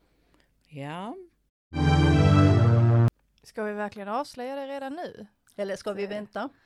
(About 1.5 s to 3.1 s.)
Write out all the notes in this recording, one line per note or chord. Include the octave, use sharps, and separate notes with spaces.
E2 D3 G5
G2 D3 E5
A#2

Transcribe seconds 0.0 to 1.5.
Ja.